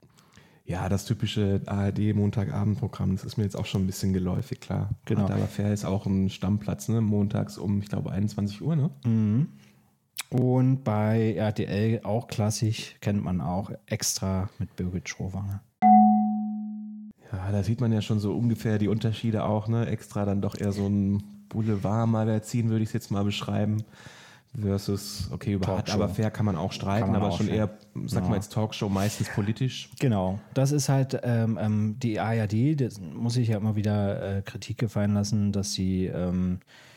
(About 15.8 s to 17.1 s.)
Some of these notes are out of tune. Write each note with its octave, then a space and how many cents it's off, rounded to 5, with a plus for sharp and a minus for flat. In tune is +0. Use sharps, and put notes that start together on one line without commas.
G#3 +40 F#5 +0